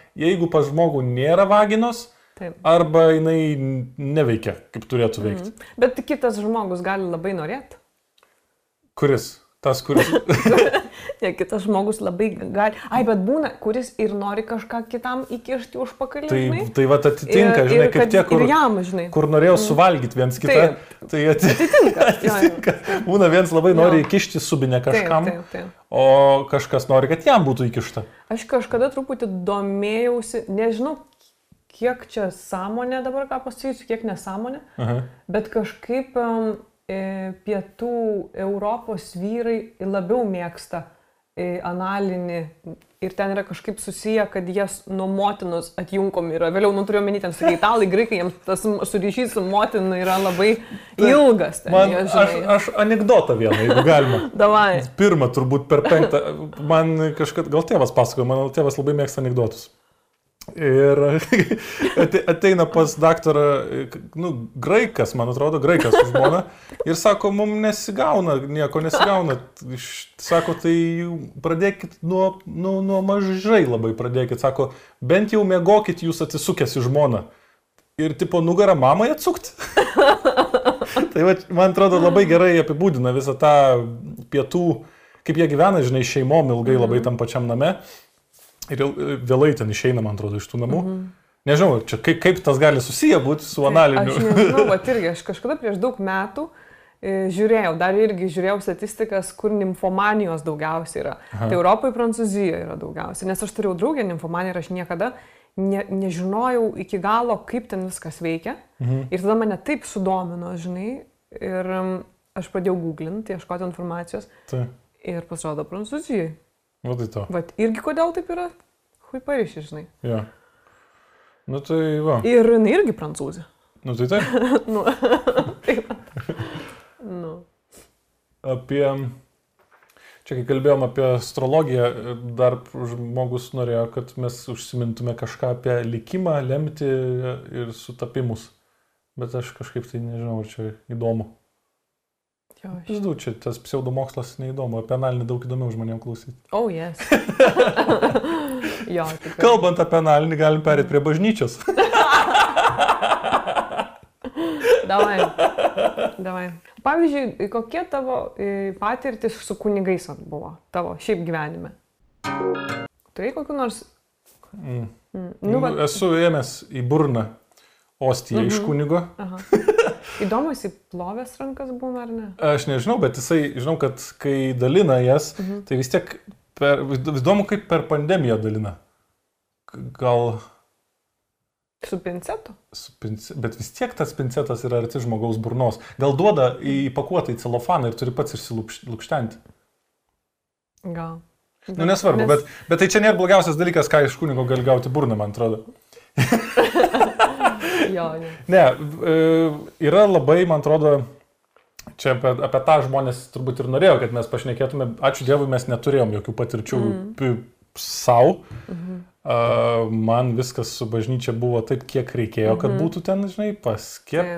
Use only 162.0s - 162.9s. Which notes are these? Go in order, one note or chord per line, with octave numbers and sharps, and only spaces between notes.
C#3 G3 D#4
F#4 A#4
D#6 F6 G#6
A#2 F5